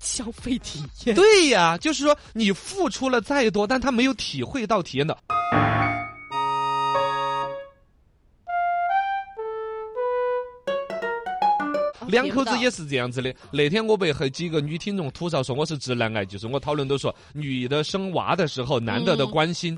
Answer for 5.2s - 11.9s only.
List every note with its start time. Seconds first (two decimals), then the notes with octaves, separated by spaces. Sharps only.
5.30 F5 D#6
5.52 A#1 D#2 A2
5.82 C#7
6.31 C#3 A#5 D#6
6.95 C#5
8.48 F5
8.89 G5
9.38 A4
9.96 B4
10.67 C#5
10.90 E5
11.02 A#4
11.26 F#5
11.42 G#5
11.60 D4
11.74 D5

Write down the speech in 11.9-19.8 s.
哦两口子也是这样子的。那天我被和几个女听众吐槽说我是直男癌，就是我讨论都说，女的生娃的时候，男的的关心。